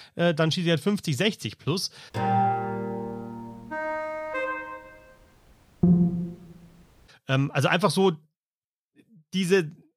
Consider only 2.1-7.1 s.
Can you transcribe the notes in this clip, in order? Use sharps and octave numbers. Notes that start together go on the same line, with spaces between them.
A#2 G3
D#4
C5
F3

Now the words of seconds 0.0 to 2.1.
äh, dann schieße ich halt 50, 60 plus.